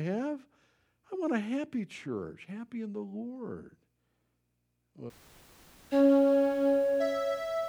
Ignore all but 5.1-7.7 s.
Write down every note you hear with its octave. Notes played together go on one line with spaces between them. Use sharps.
C#4 C#5
E5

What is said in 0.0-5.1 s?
have. I want a happy church, happy in the Lord. Well,